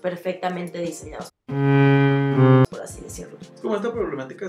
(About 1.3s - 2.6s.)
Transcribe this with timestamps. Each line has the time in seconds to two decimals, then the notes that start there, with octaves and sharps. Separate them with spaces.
1.53 C#3
2.33 C3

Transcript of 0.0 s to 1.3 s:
perfectamente diseñados,